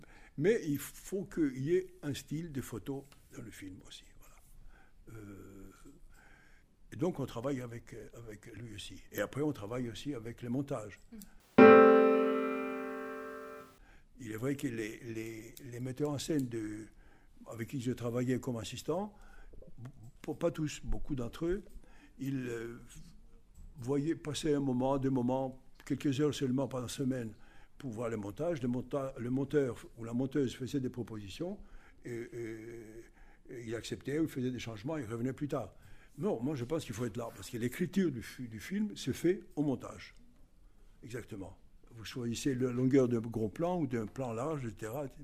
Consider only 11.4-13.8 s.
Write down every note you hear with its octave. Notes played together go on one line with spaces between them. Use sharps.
G3 A3 C4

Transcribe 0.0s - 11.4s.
mais il faut qu'il y ait un style de photo dans le film aussi. Voilà. Euh, et donc, on travaille avec, avec lui aussi. Et après, on travaille aussi avec le montage.